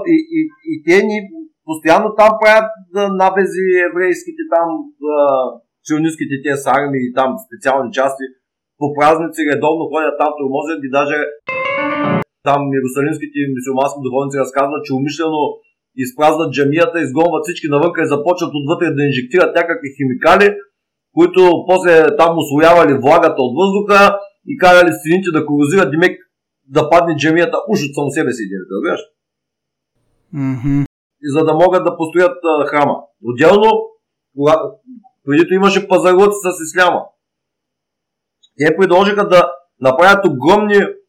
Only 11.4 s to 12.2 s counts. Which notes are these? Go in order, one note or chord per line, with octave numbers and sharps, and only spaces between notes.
C5
C#5
D4
D4 D#4
A#2 D3 F3 F#3 G#3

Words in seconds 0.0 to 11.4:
и, и, и те ни постоянно там правят набези еврейските там, сионистските те с армии, там специални части, по празници редовно ходят там, тормозят и даже